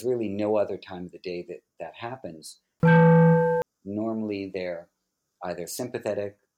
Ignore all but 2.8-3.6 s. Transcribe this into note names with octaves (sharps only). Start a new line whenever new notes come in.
E3 B4 A5 G6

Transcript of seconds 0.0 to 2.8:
really no other time of the day that that happens.